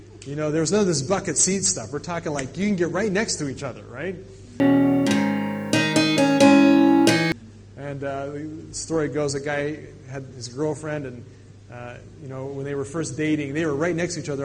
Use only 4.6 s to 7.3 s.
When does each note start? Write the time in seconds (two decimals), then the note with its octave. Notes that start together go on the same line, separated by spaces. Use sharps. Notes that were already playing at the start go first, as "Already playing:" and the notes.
Already playing: E2 B2 C#4
5.06 G#2 D#3
5.73 G#2 D#3 D#4
5.96 D#4
6.18 C#4
6.40 G#2 E3 C#4
7.07 E3 D#4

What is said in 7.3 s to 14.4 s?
And uh, the story goes, a guy had his girlfriend, and uh, you know, when they were first dating, they were right next to each other